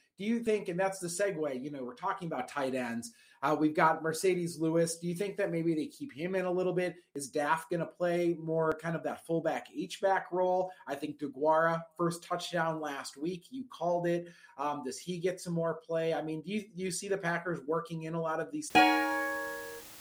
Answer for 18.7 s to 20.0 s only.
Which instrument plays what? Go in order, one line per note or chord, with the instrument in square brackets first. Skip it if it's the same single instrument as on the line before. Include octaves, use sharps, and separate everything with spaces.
[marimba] D#4 F#5 [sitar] A#4 C#5 [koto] G#5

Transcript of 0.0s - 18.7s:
Do you think, and that's the segue, you know, we're talking about tight ends. Uh, we've got Marcedes Lewis. Do you think that maybe they keep him in a little bit? Is Daff going to play more kind of that fullback H back role? I think Deguara first touchdown last week. You called it. Um, does he get some more play? I mean, do you, do you see the Packers working in a lot of these